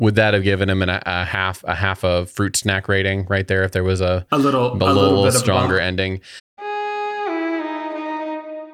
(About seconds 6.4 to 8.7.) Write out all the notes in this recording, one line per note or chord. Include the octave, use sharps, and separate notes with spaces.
G#4
E4
D#4
D#4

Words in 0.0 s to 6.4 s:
Would that have given him an, a half a half a fruit snack rating right there if there was a A little, a a little, little stronger ending.